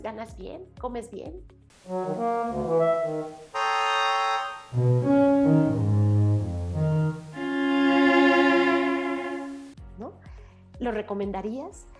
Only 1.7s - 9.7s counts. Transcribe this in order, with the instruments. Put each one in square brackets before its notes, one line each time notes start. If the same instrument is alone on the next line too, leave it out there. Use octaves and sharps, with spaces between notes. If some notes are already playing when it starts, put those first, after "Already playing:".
[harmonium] F#3
D#3
A#3
D2
E3
E5
D#3
[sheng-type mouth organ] A4 C#5 G5 A#5 C6 D#6
[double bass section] B2
C#4
D#3
G#2
F2
D#3
[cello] C#4 F4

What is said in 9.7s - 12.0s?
¿No? ¿Lo recomendarías?